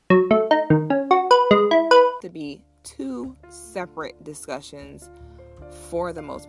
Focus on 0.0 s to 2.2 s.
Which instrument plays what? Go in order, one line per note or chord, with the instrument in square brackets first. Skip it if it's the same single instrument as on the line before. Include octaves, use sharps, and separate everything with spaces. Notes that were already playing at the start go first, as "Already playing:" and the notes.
[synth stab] F#3
A3
D#4
D#3
C#4
F#4
B4
G#3
E4
B4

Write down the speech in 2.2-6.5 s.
to be two separate discussions for the most